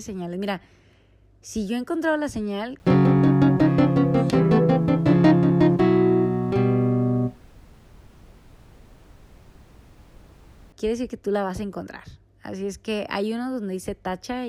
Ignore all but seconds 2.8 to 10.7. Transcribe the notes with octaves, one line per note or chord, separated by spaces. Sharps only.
C#3 F#3 C4 D4
C4 D4
C#4 D#4
C#4 D#4
C#3 F3 C#4 D#4
C4 D4
B3 C#4
A#3 C4
C#3 E3 G3 A#3 C4
A3 B3
A#3 C4
C4 D4
C#3 F3 D4 E4
D#4 F4
C#4 D#4
D#4 F4
B2 F#3 E4 F#4
B2 G3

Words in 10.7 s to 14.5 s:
quiere decir que tú la vas a encontrar. Así es que hay uno donde dice tacha